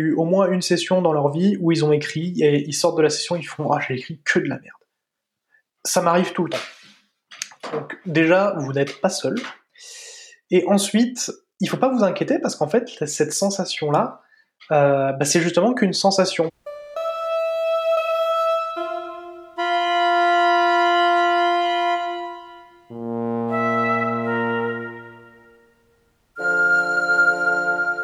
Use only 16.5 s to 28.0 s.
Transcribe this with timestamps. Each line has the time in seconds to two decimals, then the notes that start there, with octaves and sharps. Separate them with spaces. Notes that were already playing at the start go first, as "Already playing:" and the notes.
16.66 D5
16.96 E5
17.97 E5
18.76 F4
19.58 F4 B5
22.91 A#2
23.50 E5
24.24 A#4
26.37 D3 F3 F6